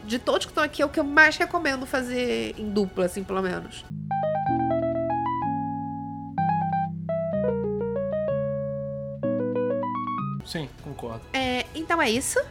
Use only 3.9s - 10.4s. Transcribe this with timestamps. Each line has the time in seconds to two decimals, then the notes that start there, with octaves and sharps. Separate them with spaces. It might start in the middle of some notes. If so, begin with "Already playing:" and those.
Already playing: G#2 D#3 G#3
4.11 G5
4.23 D#5
4.35 G5
4.46 E2 B2 A#3 C#4 E4 G5
4.59 G5
4.71 E5
4.82 E5
4.95 E5
5.10 G#5
5.26 B5
5.42 G#2 E3 A#3 C#4 G#5
6.38 G2 E3 G3 G5
6.49 G#5
6.61 G5
6.73 G5
7.09 E5
7.33 E2 C#3 G3 D#5
7.44 B4
7.48 A#4
7.64 G#4
7.81 A#4
7.96 C#5
8.13 D#5
8.27 E2 C#3 G#3 C#5
9.23 A#2 G3 B3 D#4 C#5
9.40 B4
9.55 B4
9.70 C#5
9.83 B5
9.95 C#6
10.07 C#6
10.18 C#3 G3 D#6